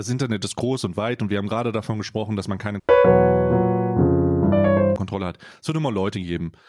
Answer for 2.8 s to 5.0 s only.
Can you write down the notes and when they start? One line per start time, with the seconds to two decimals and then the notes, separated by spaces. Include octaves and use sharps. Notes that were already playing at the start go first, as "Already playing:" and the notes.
2.89 B4 C#5
3.04 E2 B2 F#3 B4 C#5
3.50 A#2 F#3
3.96 F2 C#3 F3
4.43 G2 E3
4.52 D5
4.64 C#5
4.77 C5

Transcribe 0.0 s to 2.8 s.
Das Internet ist groß und weit und wir haben gerade davon gesprochen, dass man keine